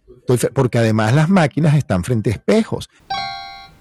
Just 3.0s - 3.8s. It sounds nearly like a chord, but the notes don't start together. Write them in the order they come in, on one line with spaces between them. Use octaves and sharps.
G5 C#6 F5